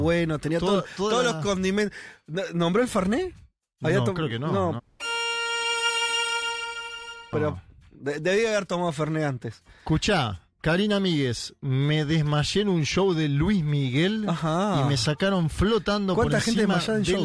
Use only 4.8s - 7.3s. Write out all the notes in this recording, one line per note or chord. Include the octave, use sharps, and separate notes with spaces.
A#4 F6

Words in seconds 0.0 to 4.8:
Bueno, tenía Todo- todo- toda todos la- los condimentos. ¿No- ¿Nombró el Fernet? No, tom- creo que no, No, no.